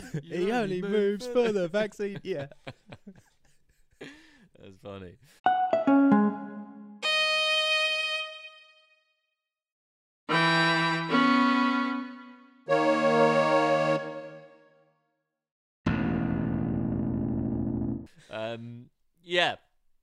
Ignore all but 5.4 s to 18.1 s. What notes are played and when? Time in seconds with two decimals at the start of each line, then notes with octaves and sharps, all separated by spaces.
5.46 F#5
5.73 E5
5.87 C#4
6.12 G#3
7.03 D#5
10.29 E3 G5
11.10 B3 C#4
12.69 D#3 A#3 C#5
15.86 E1 A1 D#2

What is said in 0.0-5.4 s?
he only moves for the vaccine. Yeah. That's funny.